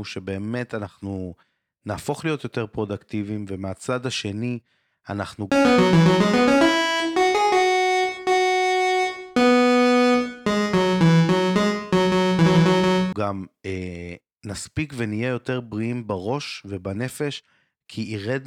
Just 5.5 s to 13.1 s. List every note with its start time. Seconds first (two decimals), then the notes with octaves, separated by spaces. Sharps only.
5.52 C#4
5.65 B3
5.78 F#3
5.93 E3
6.06 F#3
6.20 G#3
6.34 B3
6.48 C#4
6.61 E4
7.16 F#4
7.35 G#4
7.52 F#4
8.26 F#4
9.36 B3
10.46 G#3
10.73 F#3
11.01 E3
11.29 F#3
11.56 G#3
11.93 F#3
12.11 F#3
12.39 E3
12.47 F#3
12.54 E3
12.66 F#3
12.84 F#3